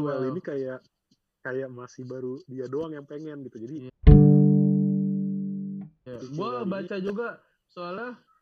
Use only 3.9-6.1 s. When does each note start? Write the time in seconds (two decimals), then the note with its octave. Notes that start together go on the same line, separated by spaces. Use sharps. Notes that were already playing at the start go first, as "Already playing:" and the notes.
4.07 D3 G3